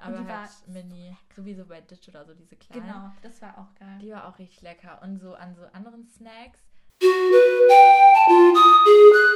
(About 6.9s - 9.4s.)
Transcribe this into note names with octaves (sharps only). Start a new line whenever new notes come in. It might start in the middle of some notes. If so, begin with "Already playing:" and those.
F#4
B4
G5
A5
F4
D#6
G#4
F#6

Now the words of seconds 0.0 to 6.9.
aber und die halt war mini, sowieso bei Ditch oder so, diese kleinen. Genau, das war auch geil. Die war auch richtig lecker. Und so an so anderen Snacks,